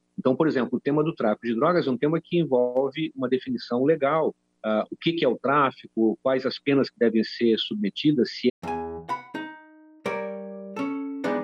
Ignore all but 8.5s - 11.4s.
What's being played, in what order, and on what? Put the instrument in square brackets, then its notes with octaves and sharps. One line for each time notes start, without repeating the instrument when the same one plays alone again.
[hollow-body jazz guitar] E2 G#5
F#5 B5
D#4
G3 A#4 C#5 D5
C#4 A4
E3 G3 G#3 B3 D4 D#4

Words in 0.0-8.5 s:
Então, por exemplo, o tema do tráfico de drogas é um tema que envolve uma definição legal. Uh, o que, que, é o tráfico, quais as penas que devem ser submetidas, se